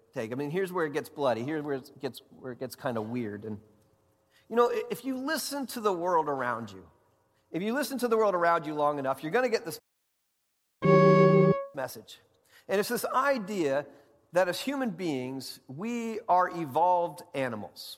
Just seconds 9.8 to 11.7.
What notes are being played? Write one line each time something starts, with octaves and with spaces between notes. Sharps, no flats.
D#3 F#3 G4 C#5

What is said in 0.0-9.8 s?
take. I mean, here's where it gets bloody. Here's where it gets, where it gets kind of weird. And you know, if you listen to the world around you, if you listen to the world around you long enough, you're going to get this